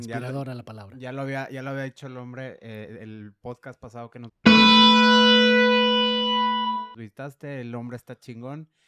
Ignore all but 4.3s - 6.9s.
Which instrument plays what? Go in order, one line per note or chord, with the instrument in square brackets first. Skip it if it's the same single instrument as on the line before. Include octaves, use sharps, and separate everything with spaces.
[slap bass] A3 [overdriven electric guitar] B4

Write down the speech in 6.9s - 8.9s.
visitaste, el hombre está chingón.